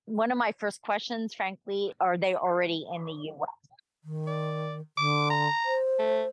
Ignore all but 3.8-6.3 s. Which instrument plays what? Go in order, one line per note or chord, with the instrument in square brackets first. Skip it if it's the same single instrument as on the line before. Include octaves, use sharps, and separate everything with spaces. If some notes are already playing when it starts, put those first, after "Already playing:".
[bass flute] D#3
[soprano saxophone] D5
[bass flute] D3 [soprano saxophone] D6
[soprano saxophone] A#5
[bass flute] C5
[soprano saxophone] A3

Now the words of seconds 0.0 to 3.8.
One of my first questions, frankly, are they already in the U.S.?